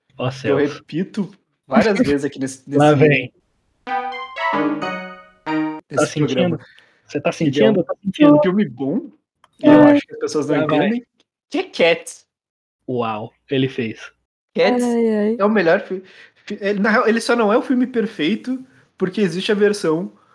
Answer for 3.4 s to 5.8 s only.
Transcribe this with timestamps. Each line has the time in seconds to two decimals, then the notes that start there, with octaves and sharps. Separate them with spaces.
3.87 B3 G5
4.12 C6
4.36 C#5 E5 A#5 B5
4.53 D#3 G#3 C#4 D4
4.82 F#3 D#5 D#6 F#6 C#7
5.46 D#3 D#4 A#5 D7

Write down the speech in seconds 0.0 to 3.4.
Ó Eu céu. repito várias vezes aqui nesse, nesse, Lá vem.